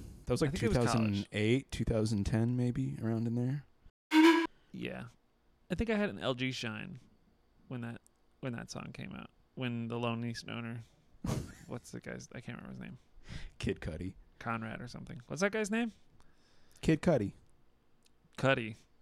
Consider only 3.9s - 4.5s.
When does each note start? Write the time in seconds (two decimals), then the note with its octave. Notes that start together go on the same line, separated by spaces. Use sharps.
4.12 D#4
4.23 E4